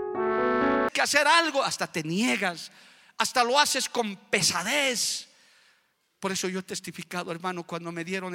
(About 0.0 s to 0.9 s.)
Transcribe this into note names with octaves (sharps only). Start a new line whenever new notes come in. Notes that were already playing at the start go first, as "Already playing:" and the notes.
Already playing: F#4 G#4
A3 F#4
B3
C#4